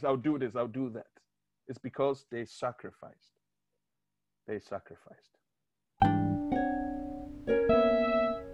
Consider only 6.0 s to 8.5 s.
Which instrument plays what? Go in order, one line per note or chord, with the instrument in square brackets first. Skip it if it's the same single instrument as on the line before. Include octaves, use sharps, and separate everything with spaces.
[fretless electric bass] G#2 E3 G3 [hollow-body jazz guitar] D4 G5
[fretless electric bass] C4 [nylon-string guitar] C#5 F#5
[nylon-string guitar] C#4 A#4 C#5
[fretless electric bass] A#3 B3 [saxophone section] E5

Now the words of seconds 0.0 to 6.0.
I'll do this. I'll do that. It's because they sacrificed. They sacrificed.